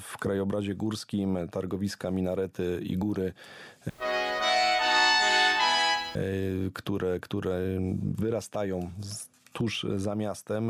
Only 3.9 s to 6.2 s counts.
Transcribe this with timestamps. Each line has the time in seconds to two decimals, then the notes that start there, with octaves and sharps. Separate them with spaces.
4.00 G#3 C#4 F#4 B4 D#5
4.40 A3 E4 D#5 F#5
4.80 B3 D#4 F#4 F#5 A5
5.19 G#3 D#4 F#4
5.58 B3 E4 G#5 B5